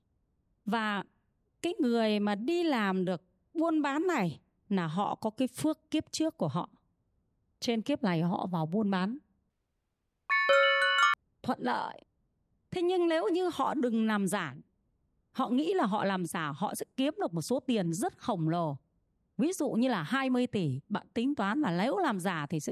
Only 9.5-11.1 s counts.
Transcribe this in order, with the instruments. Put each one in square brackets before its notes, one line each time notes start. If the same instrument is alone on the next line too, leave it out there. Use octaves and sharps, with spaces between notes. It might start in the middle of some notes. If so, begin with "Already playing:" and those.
[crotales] C#6 A6 C#7
[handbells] C#5 F6 [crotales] E6
[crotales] F#7
[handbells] F#6
D6 F6